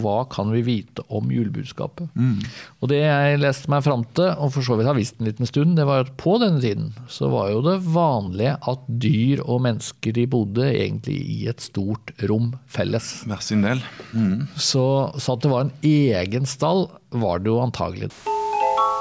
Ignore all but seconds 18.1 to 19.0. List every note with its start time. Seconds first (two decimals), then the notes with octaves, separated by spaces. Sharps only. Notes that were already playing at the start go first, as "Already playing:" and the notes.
18.26 G#4 A5
18.44 A5
18.53 G#5
18.60 C5 E5 A5
18.77 C#6 E6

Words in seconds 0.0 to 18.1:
hva kan vi vite om julebudskapet? Og det jeg leste meg fram til, og for så vidt har visst en liten stund, det var at på denne tiden så var jo det vanlige at dyr og mennesker de bodde egentlig i et stort rom felles. Hver sin del. Mm. Så, så at det var en egen stall, var det jo antagelig